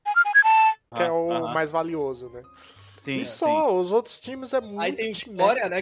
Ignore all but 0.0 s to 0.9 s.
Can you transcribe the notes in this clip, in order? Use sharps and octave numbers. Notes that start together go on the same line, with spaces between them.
G#5
F6
G#5
G#6
A5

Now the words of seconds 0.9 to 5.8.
que é o Aham, aham. mais valioso, né? Sim, e sim. só, os outros times é muito. Aí tem o time- Vitória, né,